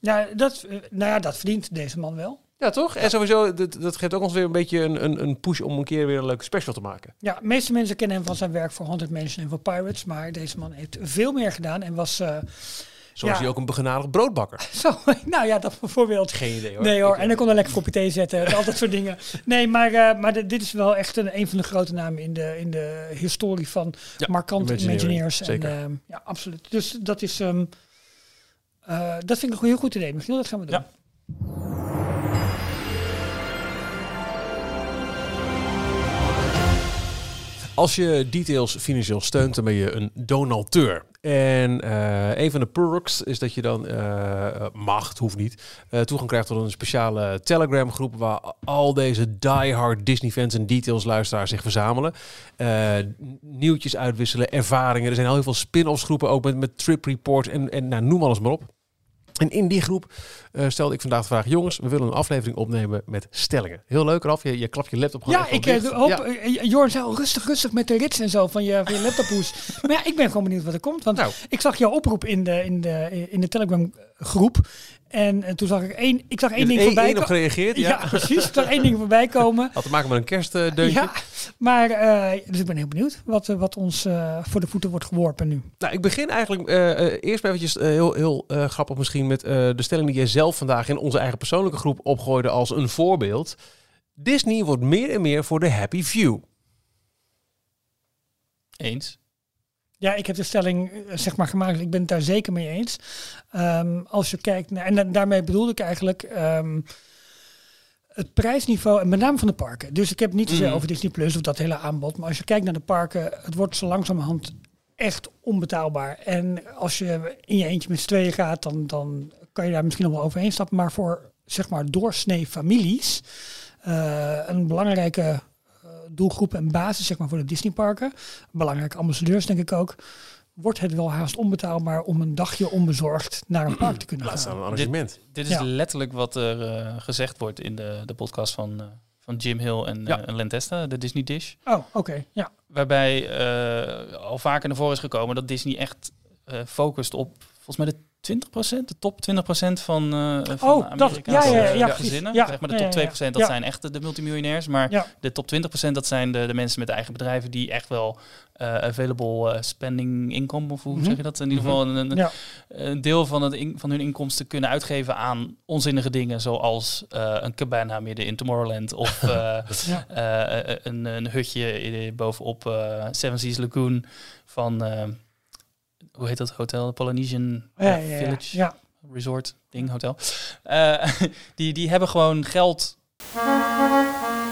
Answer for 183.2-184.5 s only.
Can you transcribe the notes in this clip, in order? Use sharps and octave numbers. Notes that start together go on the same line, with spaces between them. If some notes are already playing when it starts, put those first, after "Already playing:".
A#3
C#4
A#3
C#4
C#4
A#3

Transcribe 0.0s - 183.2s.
Ja, dat, eh, nou ja, dat verdient deze man wel. Ja, toch? En sowieso, dat, dat geeft ook ons weer een beetje een, een, een push om een keer weer een leuke special te maken. Ja, de meeste mensen kennen hem van zijn werk voor 100 Mensen en voor Pirates. Maar deze man heeft veel meer gedaan en was... eh, Zo is Ja. hij ook een begenadigd broodbakker. zo, nou ja, dat bijvoorbeeld. Geen idee hoor. Nee hoor, Ik- en dan kon er lekker kopje thee zetten en al dat soort dingen. Nee, maar, eh, maar de- dit is wel echt een, een van de grote namen in de, in de historie van Ja, markante zeker. En, ehm, ja, absoluut. Dus dat is... ehm, eh, dat vind ik een heel goed idee. Michiel, dat gaan we doen. Ja. Als je details financieel steunt, dan ben je een donateur. En eh, een van de perks is dat je dan eh mag, het hoeft niet, eh, toegang krijgt tot een speciale Telegram groep waar al deze diehard Disney fans en details luisteraars zich verzamelen. Nieuwtjes uitwisselen, ervaringen. Er zijn al heel veel spin-offs groepen ook met, met trip report en, en nou, noem alles maar op. En in die groep eh, stelde ik vandaag de vraag: jongens, we willen een aflevering opnemen met stellingen. Heel leuk, Raf. Je, je klapt je laptop gewoon Ja, ik dicht. eh, hoop, Ja. eh, Jorn zei al rustig, rustig met de rits en zo van je, van je laptophoes. maar ja, ik ben gewoon benieuwd wat er komt. Want Nou. ik zag jouw oproep in de, in de, in de Telegram groep. En, eh, toen zag ik één, ik zag één ding voorbij op gereageerd, ja. Ja. precies. Ik zag één ding voorbij komen. Had te maken met een kerstdeuntje. Ja, maar eh, dus ik ben heel benieuwd wat, eh, wat ons voor de voeten wordt geworpen nu. Nou, ik begin eigenlijk eerst maar eventjes heel, heel grappig misschien met eh, de stelling die jij zelf vandaag in onze eigen persoonlijke groep opgooide als een voorbeeld. Disney wordt meer en meer voor de happy few. Eens. Ja, ik heb de stelling eh, zeg maar gemaakt. Ik ben het daar zeker mee eens. Ehm, als je kijkt naar, en da- daarmee bedoelde ik eigenlijk ehm, het prijsniveau, en met name van de parken. Dus ik heb niet zozeer Mhm. over Disney Plus of dat hele aanbod. Maar als je kijkt naar de parken, het wordt zo langzamerhand echt onbetaalbaar. En als je in je eentje met z'n tweeën gaat, dan, dan kan je daar misschien nog wel overheen stappen. Maar voor zeg maar doorsnee families, eh, een belangrijke doelgroep en basis zeg maar voor de Disneyparken, belangrijke ambassadeurs denk ik ook, wordt het wel haast onbetaalbaar om een dagje onbezorgd naar een park te kunnen Laat staan gaan. een arrangement. Dit is Ja. letterlijk wat er eh, gezegd wordt in de, de podcast van, eh, van Jim Hill en, Ja. eh, en Testa, de Disney Dish. Oh, oké. Ja. Waarbij eh, al vaker naar voren is gekomen dat Disney echt eh, focust op volgens mij de 20%, de top 20% van, eh van Oh, dat- Amerikaanse ja, ja, ja, eh, gezinnen. Ja, zeg maar de top ja, ja. 2% dat zijn echt de, multimiljonairs. Maar Ja. de top 20% dat zijn de, de mensen met eigen bedrijven die echt wel eh, available spending income, of hoe Mhm. zeg je dat? In ieder geval een, een, Ja. een deel van, het in- van hun inkomsten kunnen uitgeven aan onzinnige dingen, zoals een cabana midden in Tomorrowland of een, een hutje bovenop Seven Seas Lagoon van, hoe heet dat hotel? Polynesian Ja, ja, ja, Village ja. Resort ding, hotel. Eh, die, die hebben gewoon geld